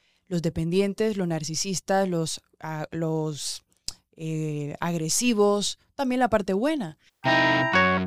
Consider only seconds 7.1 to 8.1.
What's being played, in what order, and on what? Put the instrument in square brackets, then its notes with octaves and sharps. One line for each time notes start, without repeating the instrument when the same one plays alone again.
[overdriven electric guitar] C3 D#4 [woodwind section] E4 G5 A#5
[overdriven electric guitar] F#2 [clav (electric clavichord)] F#4 C#5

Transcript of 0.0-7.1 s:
Los dependientes, los narcisistas, los, ah, eh, agresivos, también la parte buena.